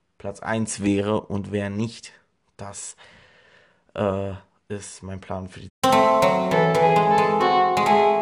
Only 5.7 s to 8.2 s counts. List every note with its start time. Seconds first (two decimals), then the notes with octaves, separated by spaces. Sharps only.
5.83 C4
5.92 A3
6.22 F#3
6.51 E3 A4
6.75 E3
6.82 G#4
6.96 G#3
7.11 A4
7.18 G#3
7.40 C4 F#4
7.77 G#3
7.86 A3 G#4